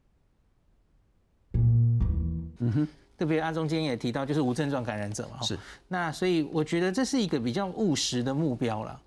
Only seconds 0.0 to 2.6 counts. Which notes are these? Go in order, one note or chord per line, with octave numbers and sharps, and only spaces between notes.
A#2
D#2 E3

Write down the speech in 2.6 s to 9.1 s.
嗯哼，特别阿中今天也提到，就是无症状感染者嘛。是，那所以我觉得这是一个比较务实的目标了。